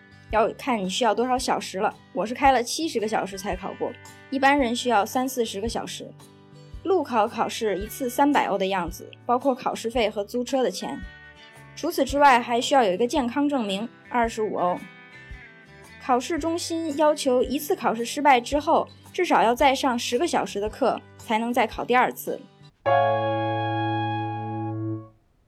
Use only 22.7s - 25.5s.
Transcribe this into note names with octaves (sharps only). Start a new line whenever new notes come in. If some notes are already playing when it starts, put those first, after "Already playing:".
A2 C#5 F5 F#5 G#5